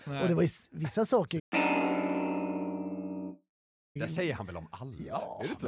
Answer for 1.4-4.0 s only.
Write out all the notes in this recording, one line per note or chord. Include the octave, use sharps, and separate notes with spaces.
F#2 D4 D#4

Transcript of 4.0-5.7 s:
Det säger han väl om alla? Ja, det så?